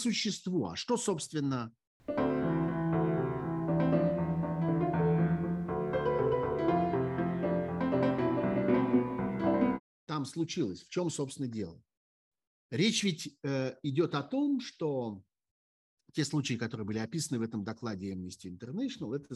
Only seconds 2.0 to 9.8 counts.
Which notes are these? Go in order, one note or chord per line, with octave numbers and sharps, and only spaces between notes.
D4
D2 C4
E3
E3
D2
C3
E3
E2 D4
C4
F3 D4
E2
E2 D4
E4
D3
F4
E2
A4
F3
F3
D2
D2 C5
B4
C3 A4
B4
D2
E4
F2 F4
C3
F3
F2 D4
F2
C4
C3 D4
C4
B2 E4
D4
C2
D4
B2 B3
C4
B2 B3
C2
E4
C2 D4
C4
B3